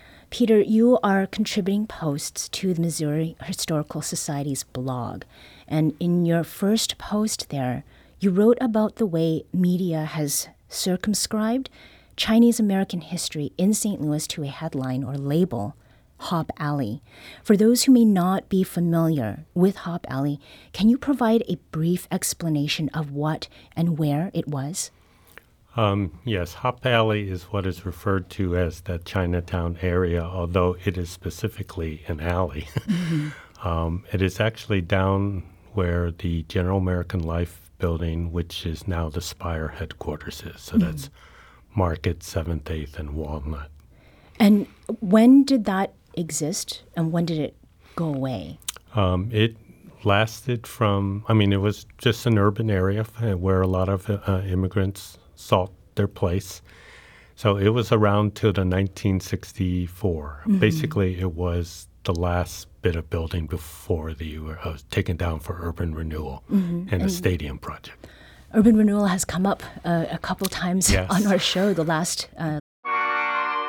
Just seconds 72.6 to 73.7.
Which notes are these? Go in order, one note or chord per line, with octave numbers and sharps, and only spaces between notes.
A#3 D4 F#4 C#6
C6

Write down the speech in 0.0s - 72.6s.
Peter, you are contributing posts to the Missouri Historical Society's blog. And in your first post there, you wrote about the way media has circumscribed Chinese American history in St. Louis to a headline or label, Hop Alley. For those who may not be familiar with Hop Alley, can you provide a brief explanation of what and where it was? Um, yes, Hop Alley is what is referred to as the Chinatown area, although it is specifically an alley. um, it is actually down where the General American Life building, which is now the Spire headquarters, is. So that's Market, 7th, 8th, and Walnut. And when did that exist and when did it go away? Um, it lasted from, I mean, it was just an urban area where a lot of uh, immigrants sought their place. So it was around till the 1964. Basically, it was the last bit of building before the uh, was taken down for urban renewal and the stadium project. Urban renewal has come up uh, a couple times Yes. on our show the last uh,